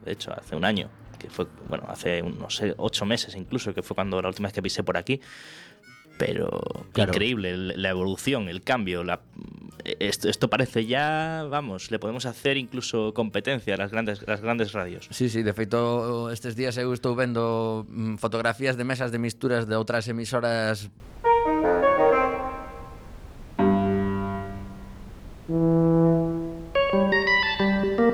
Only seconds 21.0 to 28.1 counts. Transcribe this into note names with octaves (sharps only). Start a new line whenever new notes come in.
A#4
D#4
F2
C#5
D#3
C4
G2
E3
C#5
G3
A#5
B5
A5
G3
A#3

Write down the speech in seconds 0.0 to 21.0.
de hecho, hace un año, que fue, bueno, hace unos eh, ocho meses incluso, que fue cuando la última vez que pisé por aquí. pero claro. increíble la evolución, el cambio. La, esto, esto, parece ya, vamos, le podemos hacer incluso competencia a las grandes, las grandes radios. Sí, sí, de feito, estes días eu estou vendo mm, fotografías de mesas de misturas de outras emisoras